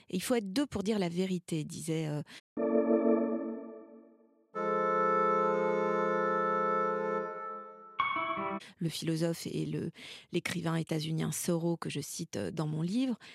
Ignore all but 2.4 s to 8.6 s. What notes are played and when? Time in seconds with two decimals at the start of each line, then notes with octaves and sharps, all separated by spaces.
2.57 A#3 C#4 E4 A4 D5
4.55 F3 G#3 A4
8.00 C#6
8.16 E4
8.37 G3